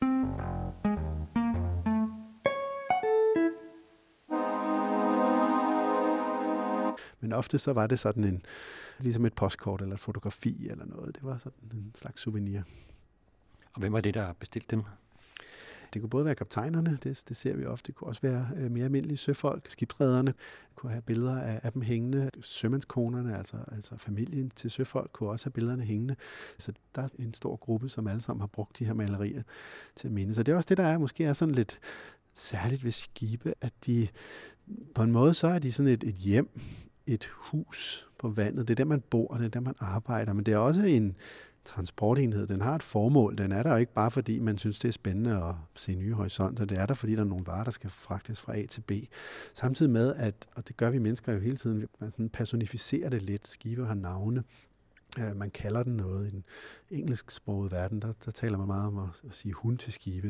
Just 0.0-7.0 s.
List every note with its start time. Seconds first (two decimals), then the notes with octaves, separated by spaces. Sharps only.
0.02 C4
0.23 F#1
0.38 F1
0.85 G#3
0.97 D#2
1.36 A#3
1.54 F2
1.86 A3
2.46 C#5
2.90 F#5
3.03 A4
3.36 E4
4.31 G#3 B3 C4 D#4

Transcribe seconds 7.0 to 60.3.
men ofte så var det sådan en, ligesom et postkort eller et fotografi eller noget. Det var sådan en slags souvenir. Og hvem var det, der bestilte dem? Det kunne både være kaptajnerne, det, det ser vi ofte. Det kunne også være øh, mere almindelige søfolk, skibsrederne. kunne have billeder af, af dem hængende. Sømandskonerne, altså, altså familien til søfolk, kunne også have billederne hængende. Så der er en stor gruppe, som alle sammen har brugt de her malerier til at minde. Så det er også det, der er måske er sådan lidt særligt ved skibe, at de på en måde så er de sådan et, et hjem et hus på vandet. Det er der, man bor, det er der, man arbejder. Men det er også en transportenhed. Den har et formål. Den er der jo ikke bare, fordi man synes, det er spændende at se nye horisonter. Det er der, fordi der er nogle varer, der skal fragtes fra A til B. Samtidig med, at, og det gør vi mennesker jo hele tiden, man personificerer det lidt. Skive har navne. Øh, man kalder den noget. I den engelsksprogede verden, der, der taler man meget om at, at sige hund til skibe.